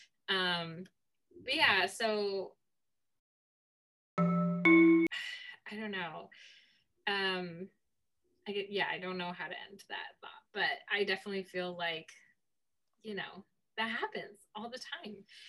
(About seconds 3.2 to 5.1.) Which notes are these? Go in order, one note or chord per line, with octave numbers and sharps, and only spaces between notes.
F3
E4